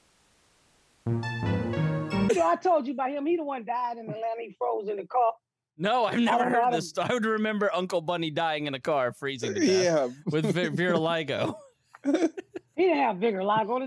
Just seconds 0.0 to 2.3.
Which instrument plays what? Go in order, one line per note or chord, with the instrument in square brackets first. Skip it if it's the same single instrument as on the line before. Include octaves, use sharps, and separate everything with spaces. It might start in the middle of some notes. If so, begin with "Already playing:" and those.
[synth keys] A#2
A5
F2 G#2 B4
A#2
D#3 C#5
A1 G3 A#4 C#6 E7